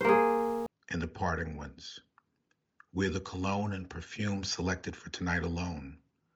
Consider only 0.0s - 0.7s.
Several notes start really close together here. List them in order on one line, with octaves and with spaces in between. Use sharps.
C5 A#3 G#4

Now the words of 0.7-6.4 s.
and the parting ones. We're the cologne and perfume selected for tonight alone.